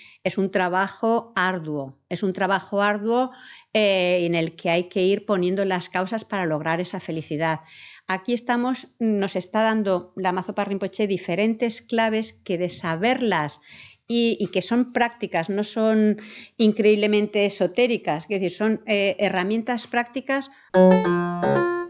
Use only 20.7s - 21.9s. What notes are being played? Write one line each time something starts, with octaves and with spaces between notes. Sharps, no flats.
F#3
A4
F3
C#2
F4